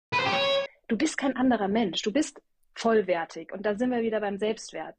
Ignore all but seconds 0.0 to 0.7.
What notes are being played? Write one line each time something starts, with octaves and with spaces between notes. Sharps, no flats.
B4
C5
G4
C#5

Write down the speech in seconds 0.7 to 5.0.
du bist kein anderer Mensch. Du bist vollwertig. Und da sind wir wieder beim Selbstwert.